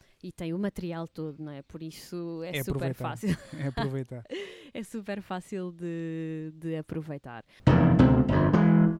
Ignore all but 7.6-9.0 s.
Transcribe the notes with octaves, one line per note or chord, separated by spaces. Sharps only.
F1 E2 G2 D#3
C#2 B2 D3 C4
G1 F2
E3 G#3